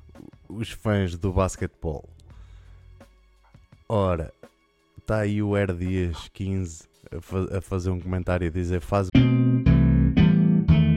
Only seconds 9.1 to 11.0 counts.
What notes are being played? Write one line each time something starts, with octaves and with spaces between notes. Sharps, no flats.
B2 A3 C4
C2 C3 E3 A3
A2 E3 G3 B3
E2 D#3 A3